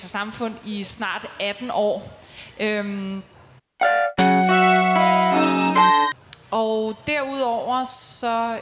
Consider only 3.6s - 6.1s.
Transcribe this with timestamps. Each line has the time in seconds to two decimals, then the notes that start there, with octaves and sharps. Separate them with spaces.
3.81 D5 F5 F#5
4.19 C#3 F#3 F#5
4.49 F#4 E5 C#6 E6
4.96 E4 D#5 F5 B5
5.32 F#2 C#3 D#4 D#6 E6
5.75 D3 A5 C6 G6 A#6